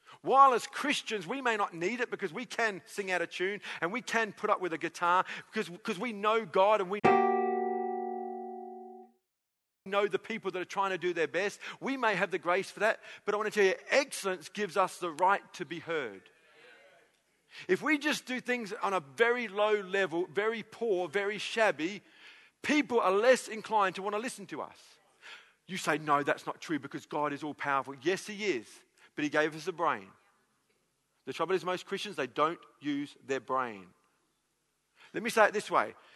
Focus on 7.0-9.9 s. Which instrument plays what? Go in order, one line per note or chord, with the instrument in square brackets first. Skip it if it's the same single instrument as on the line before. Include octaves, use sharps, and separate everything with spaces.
[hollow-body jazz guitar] A#3 F#4 G4